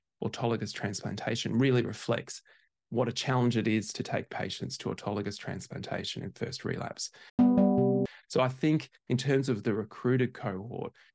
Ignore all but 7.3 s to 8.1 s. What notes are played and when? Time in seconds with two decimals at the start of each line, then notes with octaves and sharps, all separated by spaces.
7.39 G3 B3
7.58 G3
7.78 C3